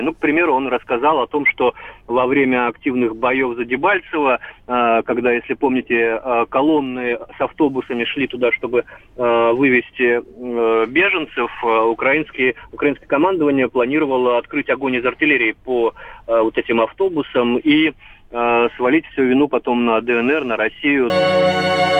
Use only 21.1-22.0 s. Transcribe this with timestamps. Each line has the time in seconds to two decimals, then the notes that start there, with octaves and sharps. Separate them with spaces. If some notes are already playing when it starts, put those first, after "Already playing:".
Already playing: F#2 D#3 F#3 C#5 F#5
21.45 C#5 F#5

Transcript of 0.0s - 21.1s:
Ну, к примеру, он рассказал о том, что во время активных боев за Дебальцево, э, когда, если помните, э, колонны с автобусами шли туда, чтобы э, вывести беженцев, украинские, украинское командование планировало открыть огонь из артиллерии по вот этим автобусам и э, свалить всю вину потом на ДНР, на Россию.